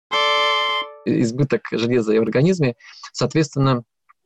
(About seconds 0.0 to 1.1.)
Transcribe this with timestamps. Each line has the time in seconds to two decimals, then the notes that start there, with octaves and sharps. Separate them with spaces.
0.12 A4 D5 C6